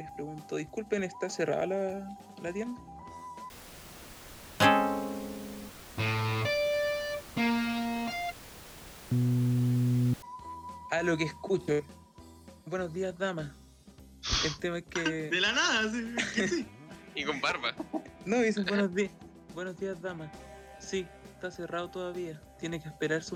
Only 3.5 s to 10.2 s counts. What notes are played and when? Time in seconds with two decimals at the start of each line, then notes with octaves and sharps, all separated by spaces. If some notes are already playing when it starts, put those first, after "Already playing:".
4.60 G#3 C4 C#4 G#4 A4
5.98 A2
6.45 D5
7.38 A#3
8.08 F5
9.11 B2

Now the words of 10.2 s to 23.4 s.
A lo que escucho, buenos días, dama. El tema es que... De la nada, sí, que sí. Y con barba. No, dicen buenos días. Buenos días, dama. Sí, está cerrado todavía. Tiene que esperarse